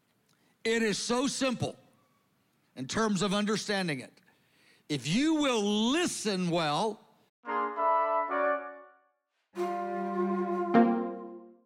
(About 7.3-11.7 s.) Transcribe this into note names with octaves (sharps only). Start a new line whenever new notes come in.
A#3 D4 G#4 A#5 C6
D4 A4 E5 B5
C#4 F#4 D5
G3 F4
A#3 C4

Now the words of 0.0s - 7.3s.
it is so simple in terms of understanding it. If you will listen well